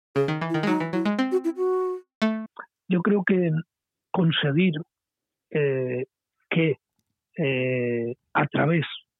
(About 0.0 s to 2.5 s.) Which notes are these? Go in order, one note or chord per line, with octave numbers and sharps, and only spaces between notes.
C#3 G#4
D#3
E3
E4
D#3
G#3
F#3 D#4
E3
F#3 E4
G#3
C4
F#4
E4
F#4
A3